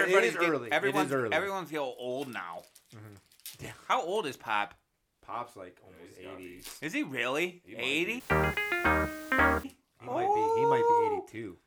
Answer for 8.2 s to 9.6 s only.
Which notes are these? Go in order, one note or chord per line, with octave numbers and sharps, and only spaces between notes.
D#2 D#3 G3 A#3 G4
G#4
G#4
F4
D#2 D#3 G3 A#3 D#4
C4
D#2 D#3 G3 A#3 C#4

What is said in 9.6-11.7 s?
be. He might be. He might be eighty-two.